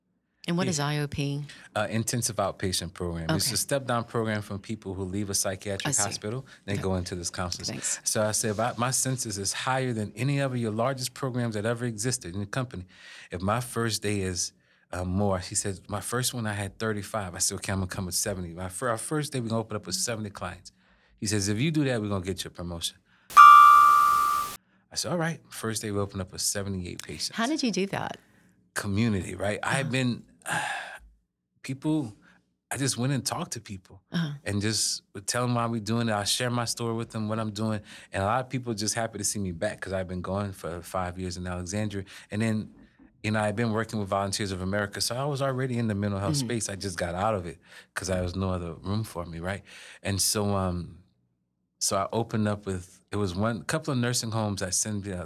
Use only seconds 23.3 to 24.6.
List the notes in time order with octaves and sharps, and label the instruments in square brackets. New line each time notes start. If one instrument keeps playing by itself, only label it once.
[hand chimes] D6 D#6 F6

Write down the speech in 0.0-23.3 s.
And what is IOP? Uh, intensive outpatient program. It's a step down program from people who leave a psychiatric hospital. They go into this counseling. Thanks. So I if I, my census is higher than any of your largest programs that ever existed in the company. If my first day is uh, more, he says, my first one I had 35. I said, okay, I'm gonna come with 70. My fir- our first day we're gonna open up with 70 clients. He says, if you do that, we're gonna get you a promotion.